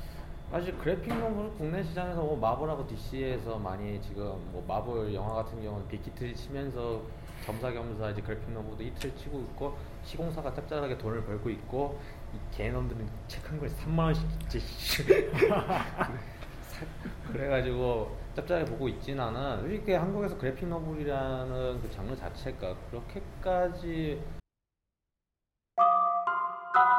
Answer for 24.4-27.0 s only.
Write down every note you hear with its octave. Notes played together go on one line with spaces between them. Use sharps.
F5 D6 D#6
C6 F6
F#5 B5 D#6 E6 F#6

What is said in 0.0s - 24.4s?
사실 그래픽 노블 국내 시장에서 뭐 마블하고 DC에서 많이 지금 뭐 마블 영화 같은 경우는 빅히트를 치면서 겸사겸사 이제 그래픽 노블도 히트를 치고 있고 시공사가 짭짤하게 돈을 벌고 있고 이 개놈들은 책 한 권에 3만 원씩 있지. 그래가지고 짭짤하게 보고 있진 않은 솔직히 한국에서 그래픽 노블이라는 그 장르 자체가 그렇게까지